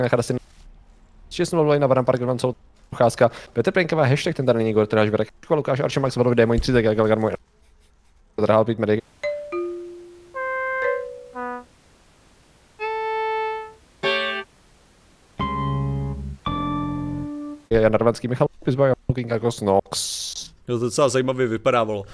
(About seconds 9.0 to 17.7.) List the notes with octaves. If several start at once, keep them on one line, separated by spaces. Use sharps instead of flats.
D5
F4
C5
B4 C#5
B3
A4
A3 G4 C#5
C#2 C#3 G3 C6
F1 D#2 D4 D6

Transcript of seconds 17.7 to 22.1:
Jan Narvanský, Michal Pizbaj, Looking jako Snox. Jo, to docela zajímavě vypadávalo.